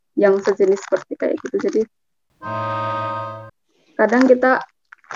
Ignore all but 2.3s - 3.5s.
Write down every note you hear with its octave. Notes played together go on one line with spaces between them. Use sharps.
A2 D#4 C5 C#5 E5